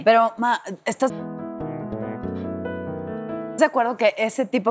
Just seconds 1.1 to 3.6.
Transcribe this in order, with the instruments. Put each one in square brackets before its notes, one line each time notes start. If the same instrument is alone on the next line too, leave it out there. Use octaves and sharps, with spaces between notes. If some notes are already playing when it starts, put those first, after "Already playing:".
Already playing: [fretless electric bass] E3 [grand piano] G#3
[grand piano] B3
E4
[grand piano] B2 [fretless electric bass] D#3
[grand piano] G#3
[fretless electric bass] A2
[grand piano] B3
[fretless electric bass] F#2 [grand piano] A3
[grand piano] E4
B4
D#3
A3
E4